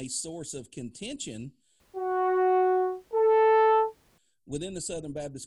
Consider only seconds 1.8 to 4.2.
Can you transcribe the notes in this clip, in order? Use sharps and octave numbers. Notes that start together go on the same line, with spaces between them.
F#4
A4